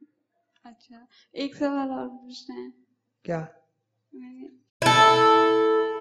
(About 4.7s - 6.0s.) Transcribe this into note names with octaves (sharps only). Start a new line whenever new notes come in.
E4 A4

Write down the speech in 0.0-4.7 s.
अच्छा एक सवाल और पूछना है। क्या?